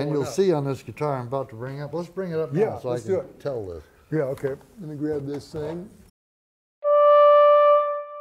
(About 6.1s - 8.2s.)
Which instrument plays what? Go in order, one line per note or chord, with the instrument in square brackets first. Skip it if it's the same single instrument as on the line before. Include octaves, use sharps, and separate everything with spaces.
[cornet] D5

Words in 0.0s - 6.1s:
and you'll up. see on this guitar I'm about to bring up. Let's bring it up now Yeah, so let's I can tell this. Yeah. Okay. Let me grab this thing.